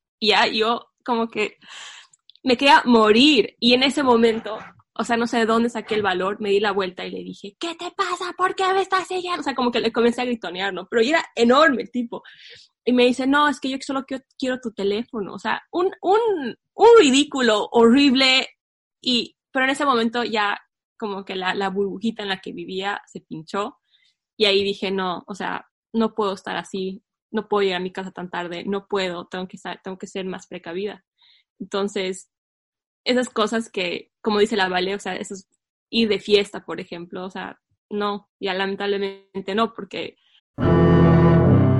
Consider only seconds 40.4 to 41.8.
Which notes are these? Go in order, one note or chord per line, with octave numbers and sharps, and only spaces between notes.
F1 E3
G2 C3